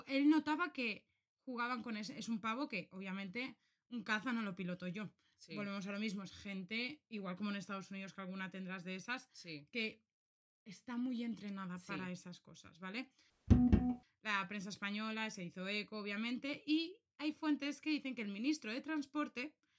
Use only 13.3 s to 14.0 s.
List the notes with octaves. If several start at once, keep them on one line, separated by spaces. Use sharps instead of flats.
B3
B3